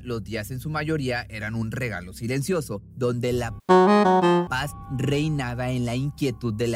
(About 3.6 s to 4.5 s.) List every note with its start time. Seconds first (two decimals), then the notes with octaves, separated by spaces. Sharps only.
3.69 F#3
3.87 G#3
4.04 F#3
4.22 F3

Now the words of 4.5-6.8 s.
paz reinaba en la inquietud del